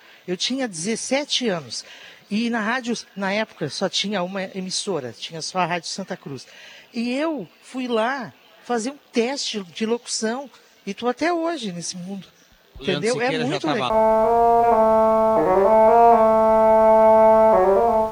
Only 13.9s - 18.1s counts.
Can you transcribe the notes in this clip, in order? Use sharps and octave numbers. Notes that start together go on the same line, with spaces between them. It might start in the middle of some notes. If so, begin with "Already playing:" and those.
Already playing: A3
A#3
A#3
A3
D#3
F#3
G3
A3
A#3
A3
F#3
G3
A#3
A3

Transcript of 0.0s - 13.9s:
Eu tinha 17 anos. E na rádio, na época, só tinha uma emissora, tinha só a Rádio Santa Cruz. E eu fui lá fazer um teste de locução e estou até hoje nesse mundo. Entendeu? é muito já legal.